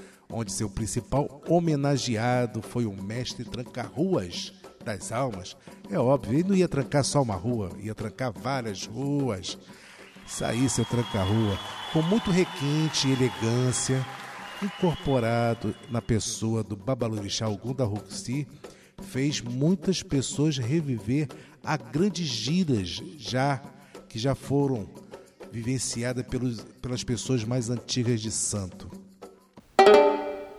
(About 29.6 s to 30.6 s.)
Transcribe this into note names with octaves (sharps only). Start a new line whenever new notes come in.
G4
G#3
D4